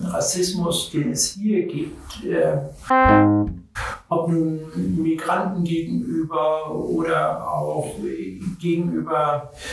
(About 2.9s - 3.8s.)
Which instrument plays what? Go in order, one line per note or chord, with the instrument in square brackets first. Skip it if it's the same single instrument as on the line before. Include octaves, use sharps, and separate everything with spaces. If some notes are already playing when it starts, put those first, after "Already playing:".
Already playing: [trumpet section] C4
[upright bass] F2
G#2
F2